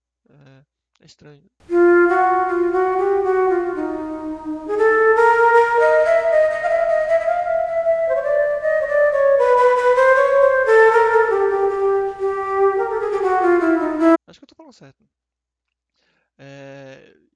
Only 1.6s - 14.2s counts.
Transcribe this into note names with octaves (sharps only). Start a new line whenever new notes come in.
F4
F#4
F4
F#4
G4
F#4
F4
D#4
G#4
A4
A#4
A#4
D#5
E5
D#5
D#5
F5
E5
D#5
E5
E5
F5
E5
E5
E5
C5
C#5
D5
D#5
C#5
D5
C#5
B4
B4
B4
C5
C#5
C5
A4
A#4
A4
G4
G4
G4
G4
A#4
A4
G#4
G4
F#4
F4
E4
D#4
E4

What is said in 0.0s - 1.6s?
É, é estranho.